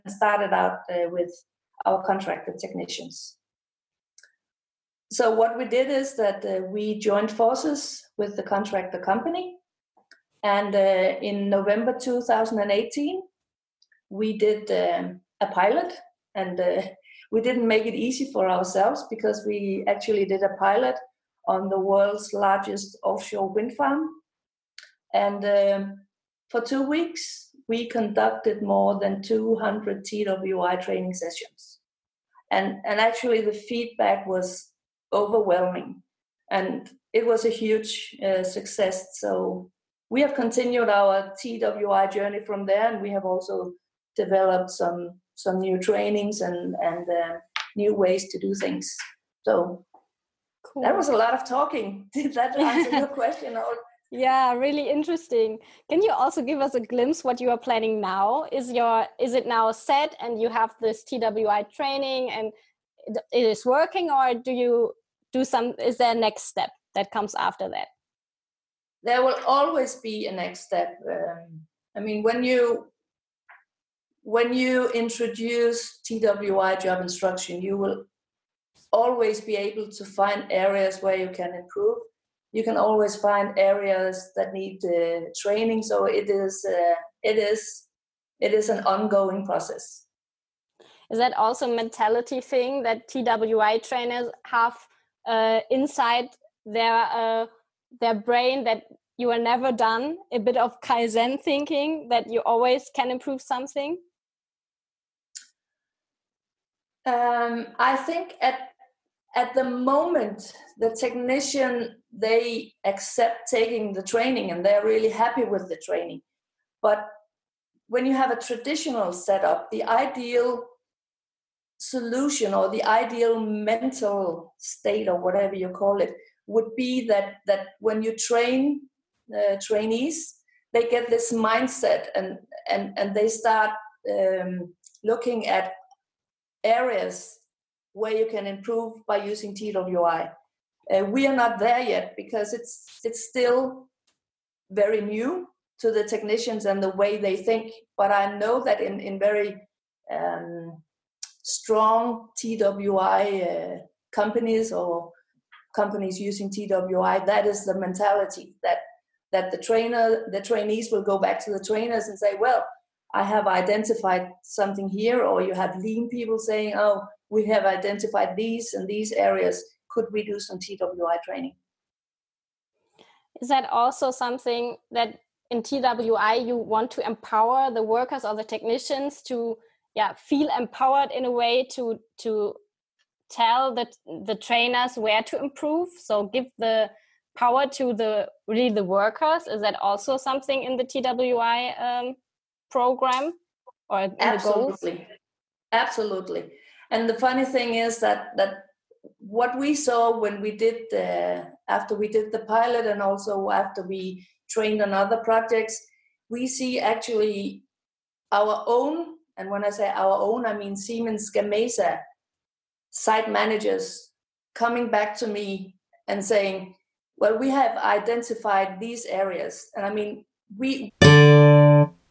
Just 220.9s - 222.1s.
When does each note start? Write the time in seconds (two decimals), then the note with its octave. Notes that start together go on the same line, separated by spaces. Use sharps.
221.02 D3 D5